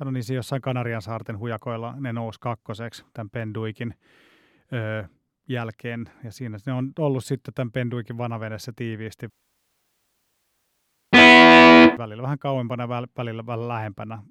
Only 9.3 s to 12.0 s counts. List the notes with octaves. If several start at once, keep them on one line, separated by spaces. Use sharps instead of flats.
B3 E4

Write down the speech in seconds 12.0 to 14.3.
välillä vähän kauempana, välillä vähän lähempänä,